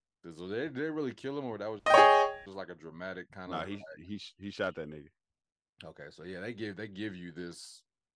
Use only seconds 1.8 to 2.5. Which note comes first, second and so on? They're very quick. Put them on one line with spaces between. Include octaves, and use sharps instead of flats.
D#5 G5 C#5 G#4